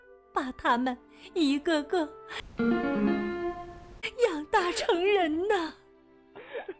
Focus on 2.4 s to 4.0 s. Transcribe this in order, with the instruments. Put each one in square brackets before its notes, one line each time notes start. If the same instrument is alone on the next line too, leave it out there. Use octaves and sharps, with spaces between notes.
[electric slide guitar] A#3
F4
C#4
G#3
F4